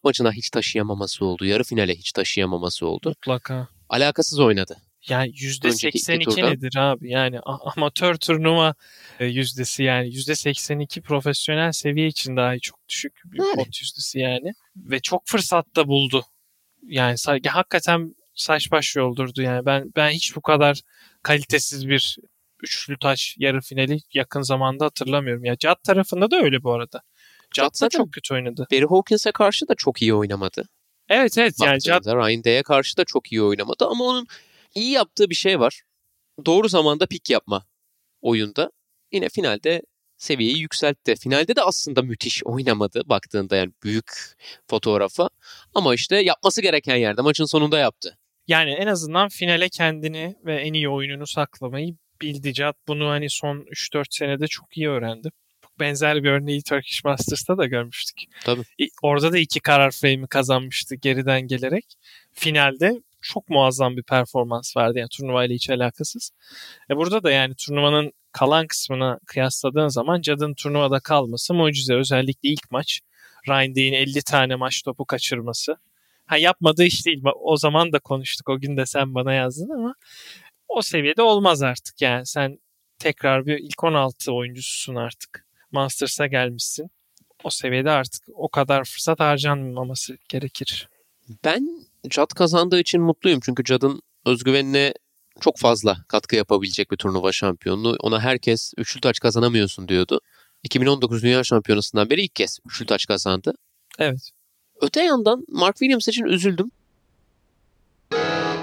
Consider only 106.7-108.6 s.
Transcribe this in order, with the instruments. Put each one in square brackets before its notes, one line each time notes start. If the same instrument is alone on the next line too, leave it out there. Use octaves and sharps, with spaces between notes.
[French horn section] G#2 D3 E3 [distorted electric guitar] G#4 F#5 [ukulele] A#4